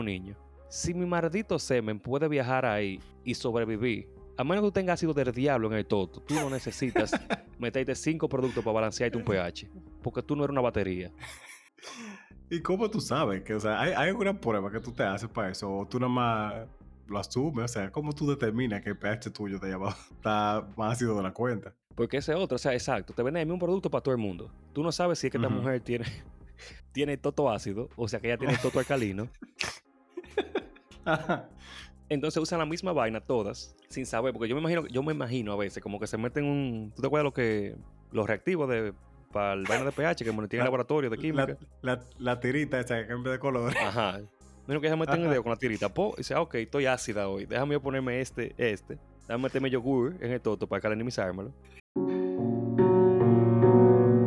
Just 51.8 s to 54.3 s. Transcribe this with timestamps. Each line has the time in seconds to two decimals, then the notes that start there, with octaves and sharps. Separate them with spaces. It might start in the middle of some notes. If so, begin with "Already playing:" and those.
51.96 F#3 C#4
52.38 A#2
52.78 F#3
53.20 A#2
53.62 F#3 B3
53.85 B3
54.04 A#2